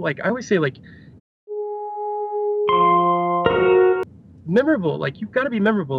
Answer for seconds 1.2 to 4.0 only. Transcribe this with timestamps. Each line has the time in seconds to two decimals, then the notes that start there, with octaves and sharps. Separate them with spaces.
1.50 G#4
2.69 F3 C6
3.46 F#4 A#4